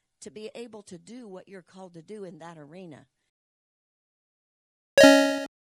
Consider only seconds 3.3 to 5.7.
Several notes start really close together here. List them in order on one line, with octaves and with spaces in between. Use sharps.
C#5 D#5 C#4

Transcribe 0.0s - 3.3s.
to be able to do what you're called to do in that arena.